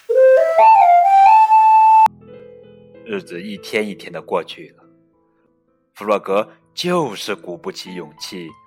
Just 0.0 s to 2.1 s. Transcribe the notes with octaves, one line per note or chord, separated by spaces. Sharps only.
A#4
C5
E5
A5
G5
F5
G5
A5
A5